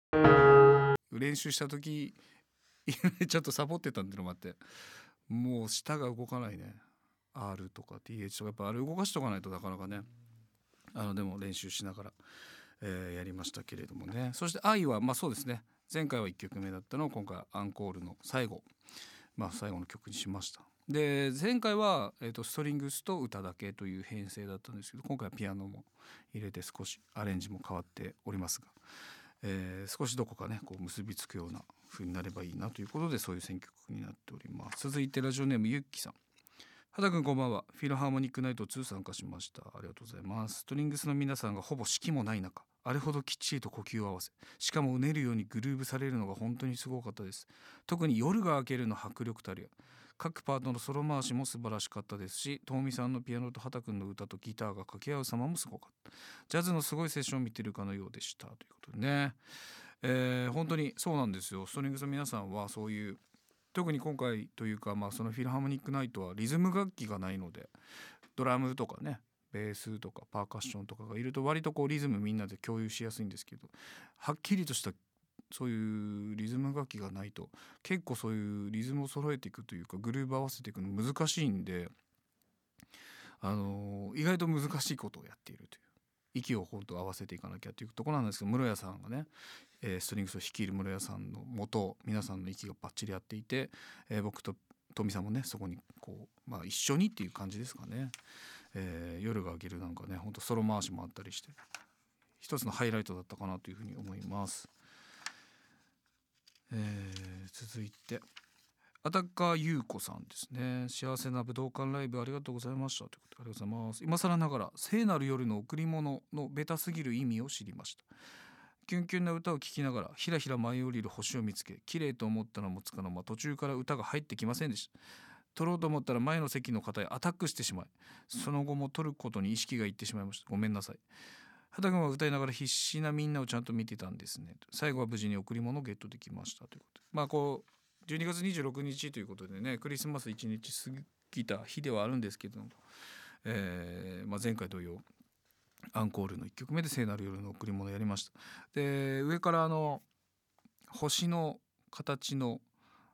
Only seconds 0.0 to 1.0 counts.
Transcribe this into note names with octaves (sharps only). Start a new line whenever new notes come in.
D#3
C#3 G#4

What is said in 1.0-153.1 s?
練習した時ちょっとサボってたんっていうのもあってもう舌が動かないね。R とか TH とかやっぱあれ動かしとかないとなかなかね。あのでも練習しながら、えー、やりましたけれどもね。そして「愛は」まあそうですね。前回は1曲目だったのを今回アンコールの最後。まあ最後の曲にしました。で前回は、えーと、ストリングスと歌だけという編成だったんですけど今回はピアノも入れて少しアレンジも変わっておりますが、えー、少しどこかねこう結びつくような風になればいいなということでそういう選曲になっております。続いてラジオネームゆっきさん。畑君こんばんは。フィルハーモニックナイト2参加しました。ありがとうございます。ストリングスの皆さんがほぼ指揮もない中あれほどきっちりと呼吸を合わせしかもうねるようにグルーブされるのが本当にすごかったです。特に夜が明けるの迫力たるや各パートのソロ回しも素晴らしかったですし遠見さんのピアノと畑君の歌とギターが掛け合う様もすごかった。ジャズのすごいセッションを見てるかのようでした。ということでね、えー、本当にそうなんですよ。ストリングスの皆さんはそういう特に今回というか、まあ、そのフィルハーモニックナイトはリズム楽器がないのでドラムとかねベースとかパーカッションとかがいると割とこうリズムみんなで共有しやすいんですけどはっきりとしたそういうリズム楽器がないと結構そういうリズムを揃えていくというかグルーブ合わせていくの難しいんであの意外と難しいことをやっているという。息を本当合わせていかなきゃというところなんですけど室屋さんがね、えー、ストリングスを率いる室屋さんのもと皆さんの息がバッチリ合っていて、えー、僕と富さんもねそこにこう、まあ、一緒にっていう感じですかね、えー、夜が明けるなんかねほんとソロ回しもあったりして一つのハイライトだったかなというふうに思います。えー、続いてあたかゆうこさんですね。幸せな武道館ライブありがとうございましたということでありがとうございます。今更ながら聖なる夜の贈り物のベタすぎる意味を知りました。キュンキュンな歌を聴きながらひらひら舞い降りる星を見つけ綺麗と思ったのもつかの間途中から歌が入ってきませんでした。取ろうと思ったら前の席の方へアタックしてしまいその後も取ることに意識がいってしまいました。ごめんなさい。畑君は歌いながら必死なみんなをちゃんと見てたんですね。最後は無事に贈り物をゲットできましたということで。まあこう12月26日ということでねクリスマス1日過聞いた日ではあるんですけども、えーまあ、前回同様 アンコールの1曲目で「聖なる夜の贈り物」やりました。で上からあの星の形の